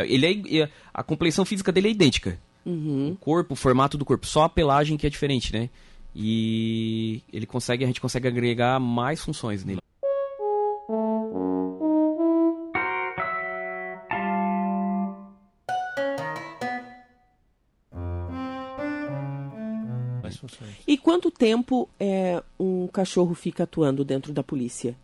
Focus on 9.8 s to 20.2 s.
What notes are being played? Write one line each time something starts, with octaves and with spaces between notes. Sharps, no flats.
C#5
G#4
A3
F#2
D#4
E4
F#4 A#4 C5
F#3 E5 E6
G3 F4 A5
F#5
C#4
D#3
E4
B3
F2
C4
D4
C#3
A3
B2